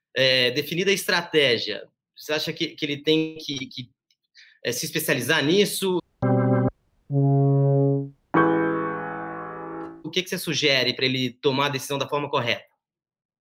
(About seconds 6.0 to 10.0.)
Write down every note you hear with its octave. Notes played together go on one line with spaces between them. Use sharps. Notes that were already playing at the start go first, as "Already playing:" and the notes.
B2 G3 C4
C#3
A1 E3 G#3 B4 C#6 G6